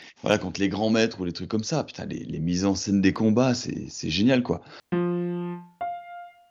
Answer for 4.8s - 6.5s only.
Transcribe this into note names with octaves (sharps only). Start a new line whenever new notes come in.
F3
F5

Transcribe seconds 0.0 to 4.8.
voilà, contre les grands maîtres ou les trucs comme ça, putain, les, les mises en scène des combats, c'est c'est génial, quoi.